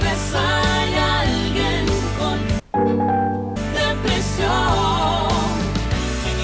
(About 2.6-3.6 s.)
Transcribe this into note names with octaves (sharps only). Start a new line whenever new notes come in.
G2 G3 A#3 G#5
G#5
G5